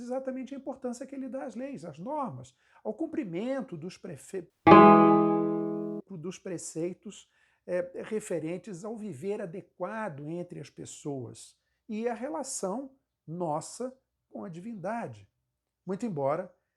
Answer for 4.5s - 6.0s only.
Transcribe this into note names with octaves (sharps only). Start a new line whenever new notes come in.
E3 G#3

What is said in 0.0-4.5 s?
exatamente a importância que ele dá às leis, às normas, ao cumprimento dos, prefe,